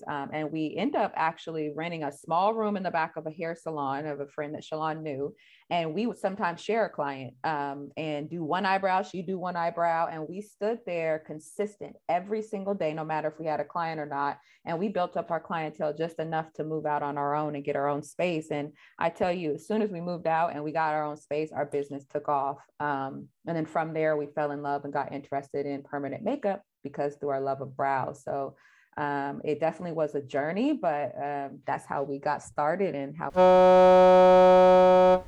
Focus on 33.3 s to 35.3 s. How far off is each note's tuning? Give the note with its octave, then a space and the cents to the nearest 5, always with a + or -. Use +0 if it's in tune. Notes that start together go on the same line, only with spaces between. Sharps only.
F#3 -10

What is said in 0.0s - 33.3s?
Um, and we end up actually renting a small room in the back of a hair salon of a friend that Shalon knew. And we would sometimes share a client um, and do one eyebrow, she do one eyebrow. And we stood there consistent every single day, no matter if we had a client or not. And we built up our clientele just enough to move out on our own and get our own space. And I tell you, as soon as we moved out and we got our own space, our business took off. Um, and then from there, we fell in love and got interested in permanent makeup because through our love of brows. So Um, it definitely was a journey, but um, that's how we got started and how